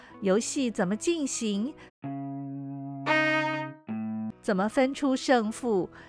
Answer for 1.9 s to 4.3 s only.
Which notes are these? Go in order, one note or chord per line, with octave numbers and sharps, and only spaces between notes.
C#3
D#4
A2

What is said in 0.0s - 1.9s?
游戏怎么进行？